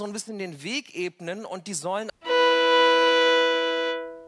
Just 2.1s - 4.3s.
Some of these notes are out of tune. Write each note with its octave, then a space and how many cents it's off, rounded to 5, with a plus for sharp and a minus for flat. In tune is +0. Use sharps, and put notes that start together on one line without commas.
E4 +0 B4 +0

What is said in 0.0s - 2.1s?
so ein bisschen den Weg ebnen und die sollen